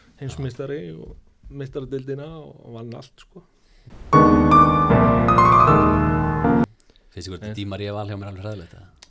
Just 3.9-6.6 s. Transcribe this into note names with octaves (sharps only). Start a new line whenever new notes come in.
D#2 D#3 G#3 B3 D4 C#6
D6
C2 A#2 F3
D#6
C6
C#6
D6
D#6
D#2 D#3 G#3 E6
C#3 F3 A#3